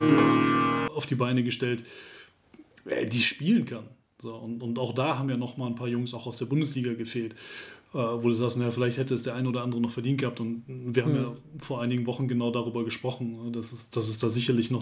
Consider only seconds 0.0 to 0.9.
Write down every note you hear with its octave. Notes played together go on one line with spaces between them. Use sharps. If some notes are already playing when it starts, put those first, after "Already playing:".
Already playing: A#2 D#3
C#3
A#2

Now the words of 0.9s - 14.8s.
auf die Beine gestellt, äh, die spielen kann. So, und, und auch da haben ja noch mal ein paar Jungs auch aus der Bundesliga gefehlt, wo du sagst, naja, vielleicht hätte es der ein oder andere noch verdient gehabt. Und wir haben mhm. ja vor einigen Wochen genau darüber gesprochen, ne, dass es, dass es da sicherlich noch